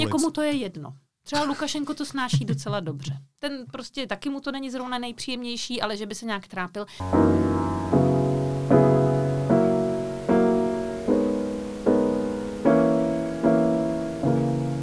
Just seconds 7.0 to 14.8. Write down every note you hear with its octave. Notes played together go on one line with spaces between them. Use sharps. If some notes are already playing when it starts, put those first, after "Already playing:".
Already playing: F#2
F#2 E3 A#3 D#4
C#3 F#3 B3 E4 G#4
C#3 F#3 B3 E4 G#4
F#3 A#3 E4
F#3 A#3 E4
G#3 B3 D#4 A#4 C#5
G#3 B3 D#4 A#4 C#5
E3 A#3 C#4 E4
E3 A#3 C#4 E4
C#3 E3 A#3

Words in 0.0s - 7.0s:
No někomu to je jedno. Třeba Lukašenko to snáší docela dobře. Ten prostě taky mu to není zrovna nejpříjemnější, ale že by se nějak trápil.